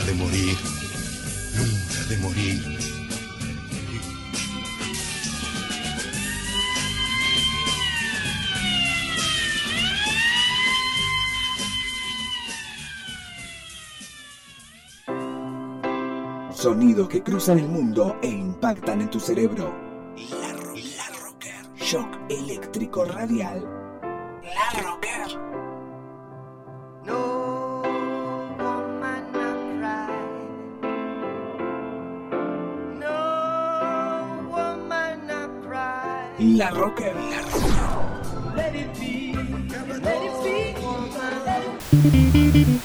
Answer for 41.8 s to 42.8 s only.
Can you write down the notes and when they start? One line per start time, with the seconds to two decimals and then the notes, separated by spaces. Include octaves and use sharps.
41.92 D3 D4
42.04 D4
42.13 D#2 C4
42.34 D#2 D4
42.54 D3 D4
42.67 B3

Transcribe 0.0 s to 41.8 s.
de morir, nunca de morir. Sonidos que cruzan el mundo e impactan en tu cerebro. La, Rocker. Shock eléctrico radial. La Rocker. No. La Rocker. La